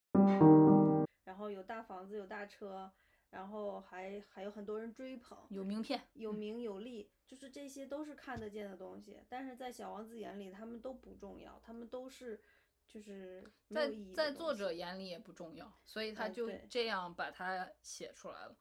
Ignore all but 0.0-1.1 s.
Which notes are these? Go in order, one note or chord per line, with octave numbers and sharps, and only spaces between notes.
G3
D#3
G3